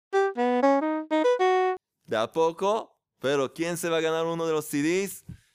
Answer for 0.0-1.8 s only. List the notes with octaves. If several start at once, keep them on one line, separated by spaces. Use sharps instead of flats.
G4
B3
C#4
D#4
D#4
B4
F#4